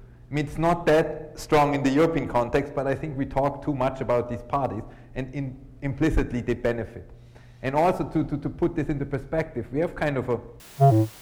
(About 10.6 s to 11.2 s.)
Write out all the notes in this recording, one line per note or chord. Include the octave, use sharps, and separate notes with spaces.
C#3
A2